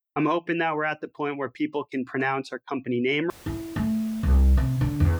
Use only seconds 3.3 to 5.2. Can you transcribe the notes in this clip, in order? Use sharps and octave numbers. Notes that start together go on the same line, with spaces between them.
E4
A3
C2
C3
D3
E2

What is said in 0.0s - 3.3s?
I'm hoping that we're at the point where people can pronounce our company name